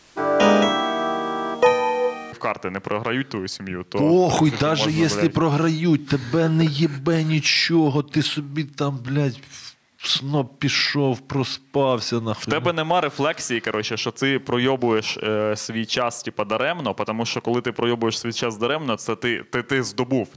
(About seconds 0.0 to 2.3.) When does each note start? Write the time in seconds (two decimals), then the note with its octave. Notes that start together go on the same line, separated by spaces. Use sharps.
0.17 G2 D3 D4 E4 G4
0.40 G#3 A#3 B3 D#4 A#4
0.62 D#3 F#3 E5 C#6
1.63 B4 D#5 G5 A5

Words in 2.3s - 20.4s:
в карти не програють твою сім'ю, то. Похуй, то навіть можна, якщо блядь, програють, тебе не їбе нічого, ти собі там, блядь, в сноп пішов, проспався нахуй. В тебе нема рефлексії, коротше, що ти пройобуєш е, свій час, типа, даремно, тому що коли ти пройобуєш свій час даремно, це ти, ти, ти здобув,